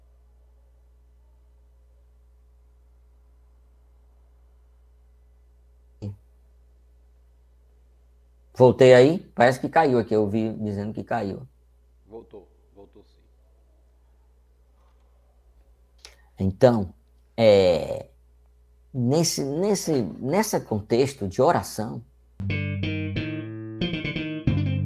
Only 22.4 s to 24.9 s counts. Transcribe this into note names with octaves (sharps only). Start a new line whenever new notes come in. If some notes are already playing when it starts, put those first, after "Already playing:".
Already playing: G2
D3
D#3
A2 D#3
F3
D#3
D3
D#3
G2 D3 C4
D4
C4